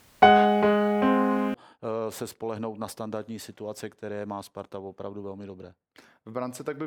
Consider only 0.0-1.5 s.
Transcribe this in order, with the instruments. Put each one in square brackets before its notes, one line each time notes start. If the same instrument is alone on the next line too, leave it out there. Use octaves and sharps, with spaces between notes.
[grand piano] G#3 [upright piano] F#5
[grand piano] G#3
C4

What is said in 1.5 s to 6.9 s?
eh, se spolehnout na standardní situace, které má Sparta opravdu velmi dobré. V brance tak by